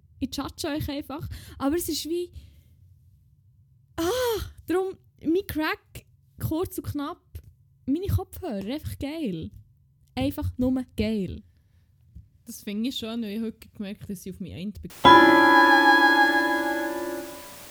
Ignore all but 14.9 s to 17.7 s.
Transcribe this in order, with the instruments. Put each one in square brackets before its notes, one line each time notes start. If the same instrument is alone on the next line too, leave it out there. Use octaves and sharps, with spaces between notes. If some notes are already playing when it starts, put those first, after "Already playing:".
[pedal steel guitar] C#4 D4 [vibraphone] E4 F4 [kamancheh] G#5 [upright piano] B5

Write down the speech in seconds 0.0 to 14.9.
Ich judge euch einfach. Aber es ist wie... Ah, darum, mein Crack, kurz und knapp, meine Kopfhörer, einfach geil. Einfach nur geil. Das finde ich schön, weil ich heute gemerkt habe, dass ich auf mein Ende bin